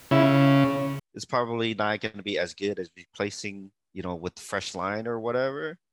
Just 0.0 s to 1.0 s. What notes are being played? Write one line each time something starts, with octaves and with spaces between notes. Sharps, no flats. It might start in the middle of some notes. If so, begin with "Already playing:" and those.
C#3 E4